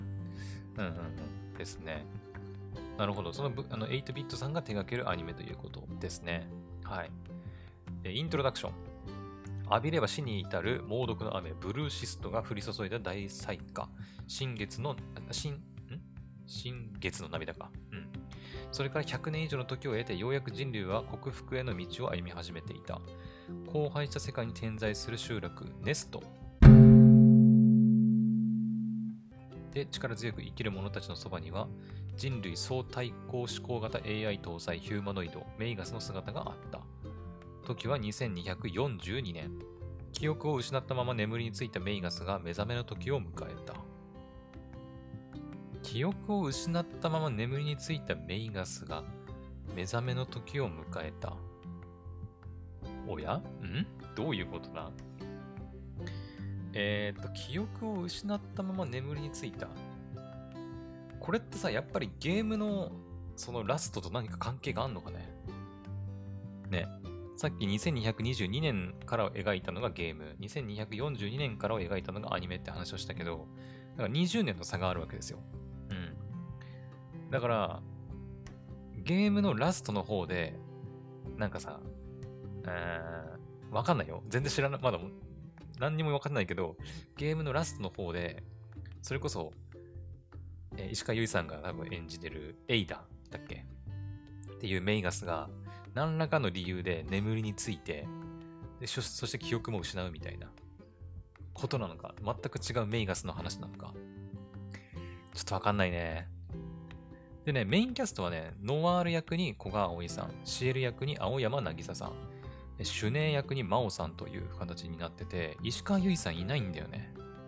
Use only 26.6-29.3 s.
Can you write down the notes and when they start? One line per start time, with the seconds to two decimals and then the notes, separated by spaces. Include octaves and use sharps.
26.62 C3 A3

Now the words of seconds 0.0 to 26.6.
うんうんうん。ですね。なるほど。そのあの8ビットさんが手掛けるアニメということですね。はい。イントロダクション。浴びれば死に至る猛毒の雨、ブルーシストが降り注いだ大災禍。新月の、新、ん？新月の涙か。うん。それから100年以上の時を経て、ようやく人類は克服への道を歩み始めていた。荒廃した世界に点在する集落、ネスト